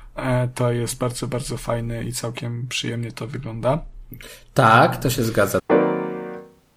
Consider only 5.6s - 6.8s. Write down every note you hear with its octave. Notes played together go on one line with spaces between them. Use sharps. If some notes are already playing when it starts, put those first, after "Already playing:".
D#3 F#3 A#3 C4 B4 D5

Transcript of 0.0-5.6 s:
to jest bardzo, bardzo fajny i całkiem przyjemnie to wygląda. Tak, to się zgadza.